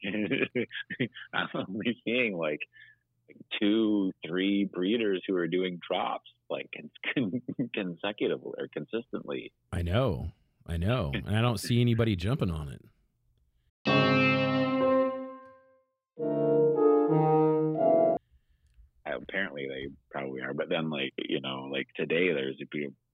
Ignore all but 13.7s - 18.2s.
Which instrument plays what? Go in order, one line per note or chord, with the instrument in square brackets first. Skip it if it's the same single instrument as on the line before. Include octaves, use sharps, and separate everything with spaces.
[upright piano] G#1 C#3 C#6 [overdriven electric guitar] C4
[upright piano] C5
[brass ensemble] D3 F3 A3 D#4 A#4
D4 F4 G#4 A4
D#3
F#1 B1 E3 C#4 E5 F5